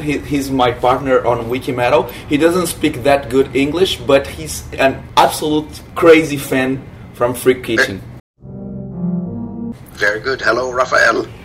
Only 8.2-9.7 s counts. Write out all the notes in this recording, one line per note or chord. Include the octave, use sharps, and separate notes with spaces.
F1 C2 B2 G3
D3 E3 F3 G3
G1 G#2 E3 A#3